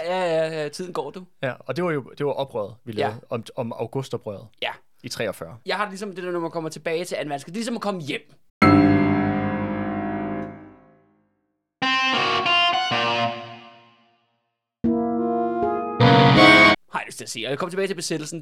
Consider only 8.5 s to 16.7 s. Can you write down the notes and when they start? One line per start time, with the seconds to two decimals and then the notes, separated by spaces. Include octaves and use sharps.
8.62 G#1 G2 E6 C7
11.82 C4
12.13 A#3 F#4
12.46 F4
12.74 F#5
12.92 A#2
14.84 A#3 E4
15.18 F4
15.63 G#4
16.00 B1 C#3 A#3 B3 B4
16.36 G#2 G#3 D#4 E4 C5 D#5 F#5 C#6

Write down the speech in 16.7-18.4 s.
har jeg lyst til at sige. Og jeg kommer tilbage til besættelsen.